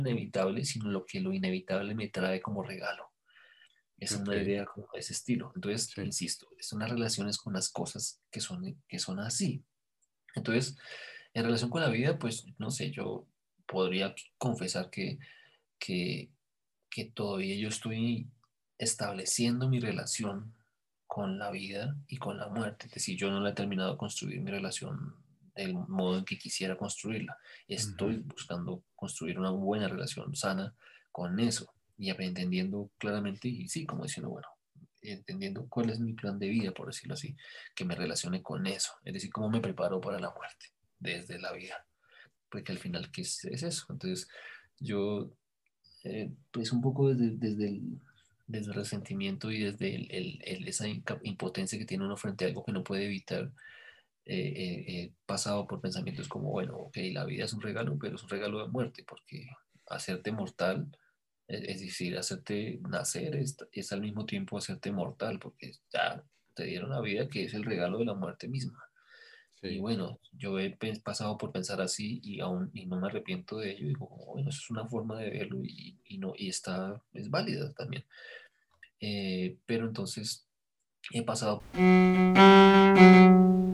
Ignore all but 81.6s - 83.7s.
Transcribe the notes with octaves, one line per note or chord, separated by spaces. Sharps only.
F#3
G3
F#3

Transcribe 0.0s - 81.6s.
inevitable, sino lo que lo inevitable me trae como regalo. Es una idea como de ese estilo. Entonces, insisto, son las relaciones con las cosas que son, que son así. Entonces, en relación con la vida, pues no sé, yo podría confesar que, que, que todavía yo estoy estableciendo mi relación con la vida y con la muerte. Es decir, yo no la he terminado de construir mi relación del modo en que quisiera construirla. Estoy buscando construir una buena relación sana con eso y entendiendo claramente, y sí, como diciendo, bueno, entendiendo cuál es mi plan de vida, por decirlo así, que me relacione con eso. Es decir, cómo me preparo para la muerte desde la vida. Porque al final, ¿qué es, eso? Entonces, yo, eh, pues un poco desde, desde el desde el resentimiento y desde el, esa impotencia que tiene uno frente a algo que no puede evitar, eh, eh, eh, pasado por pensamientos como, bueno, ok, la vida es un regalo, pero es un regalo de muerte, porque hacerte mortal, es, decir, hacerte nacer es, es, al mismo tiempo hacerte mortal, porque ya te dieron la vida que es el regalo de la muerte misma. Y bueno, yo he pasado por pensar así y aún y no me arrepiento de ello. Digo, bueno, eso es una forma de verlo y, y no, y está, es válida también. Eh, pero entonces he pasado